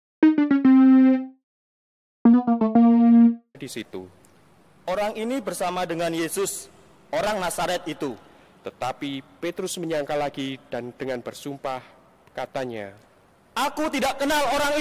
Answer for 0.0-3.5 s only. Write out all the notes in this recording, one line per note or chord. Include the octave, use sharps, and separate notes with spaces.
D#4
D4
C#4
C4
A#3
B3
A#3
A3
A#3